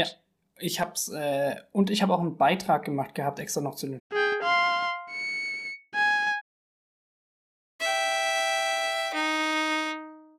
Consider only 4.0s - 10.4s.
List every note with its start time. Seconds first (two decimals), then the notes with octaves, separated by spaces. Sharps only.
4.12 G#4 G5
4.43 F5 C6
5.11 C#7
5.95 G#5
7.81 E5 G5
9.14 D#4